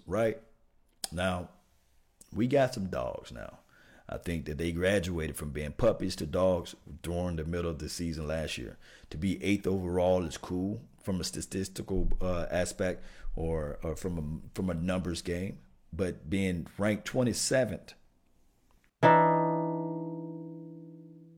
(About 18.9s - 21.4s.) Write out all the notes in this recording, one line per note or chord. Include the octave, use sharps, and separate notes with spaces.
E3 D4 D#4 E5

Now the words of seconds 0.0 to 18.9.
Right now, we got some dogs now. I think that they graduated from being puppies to dogs during the middle of the season last year. To be eighth overall is cool from a statistical uh, aspect or, or from a from a numbers game, but being ranked 27th